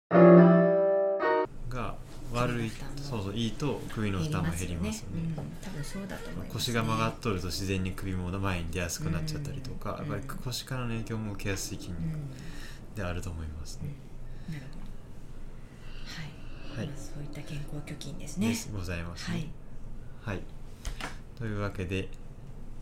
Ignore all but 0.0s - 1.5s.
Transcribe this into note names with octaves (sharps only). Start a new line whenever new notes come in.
A#1 G2 E3 C#4 F4
G3 E4
D#4 F#4 A#4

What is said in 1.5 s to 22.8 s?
が悪いそうそういいと首の負担も減りますよね。うん、多分そうだと思います、ね、腰が曲がっとると自然に首も前に出やすくなっちゃったりとか、うん。やっぱり腰からの影響も受けやすい筋肉うん。であると思いますね、なるほどはい。まあそういった健康貯金ですね。です。ございますはい。ねはい、というわけで。